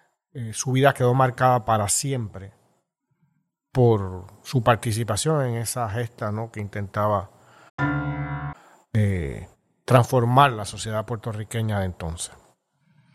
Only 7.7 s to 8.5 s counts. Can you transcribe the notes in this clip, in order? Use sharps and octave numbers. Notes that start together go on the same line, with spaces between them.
D2 C#3 B5 F6 A6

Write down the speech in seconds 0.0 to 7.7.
eh, su vida quedó marcada para siempre por su participación en esa gesta ¿no? que intentaba